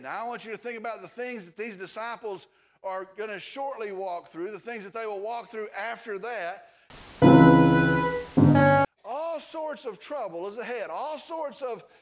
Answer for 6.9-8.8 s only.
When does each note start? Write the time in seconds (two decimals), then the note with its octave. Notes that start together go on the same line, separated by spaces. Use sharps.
7.22 C#2 E3 C4 B4
8.37 G1 G#2
8.55 C#4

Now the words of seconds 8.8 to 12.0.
All sorts of trouble is ahead. All sorts of